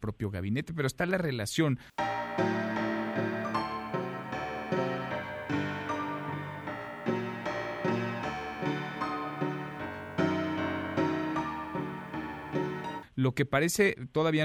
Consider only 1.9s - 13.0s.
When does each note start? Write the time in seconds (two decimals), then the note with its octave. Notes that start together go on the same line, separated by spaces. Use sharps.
1.98 A#1 G5 A#5
2.38 A2 F#3
2.76 A#1
3.15 A2 F#3
3.45 D6
3.54 D2 A5 C6
3.93 C3 F#3
4.32 D2
4.72 C3 F#3
5.11 G1
5.49 G2 D3
5.89 G1 A#5 D6
6.28 G2 D3
6.67 A#1
7.06 A#2 F#3
7.46 A#1
7.84 A#2 F#3
8.23 D2
8.62 D3 F#3
9.01 D2 C6 D#6
9.41 D3 F#3
9.80 F#1
10.18 F#2 D#3 F#3
10.58 F#1
10.97 F#2 D#3 F#3
11.36 D#2 A#5 D6
11.75 D3 F#3
12.13 D#2
12.53 D3 F#3
12.84 A#5